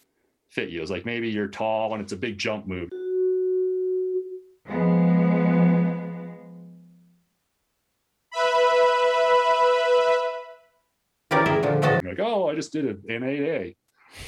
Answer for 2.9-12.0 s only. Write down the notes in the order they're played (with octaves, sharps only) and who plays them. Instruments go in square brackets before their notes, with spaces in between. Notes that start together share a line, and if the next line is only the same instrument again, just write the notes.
[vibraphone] F#4
[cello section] F3 G#3 B3
[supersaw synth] B4 E5 B5
[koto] E3 C#4 E4 G4 A#4 D5
G#4 A#4 D#5 E5
A#2 D3 F3
A2 E3 F3 F#4 D#5 A5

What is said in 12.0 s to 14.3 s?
You're like, oh, I just did an 8A.